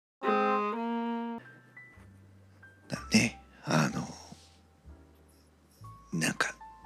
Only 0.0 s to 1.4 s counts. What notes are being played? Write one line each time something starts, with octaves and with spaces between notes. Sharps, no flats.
G#3 C4
A#3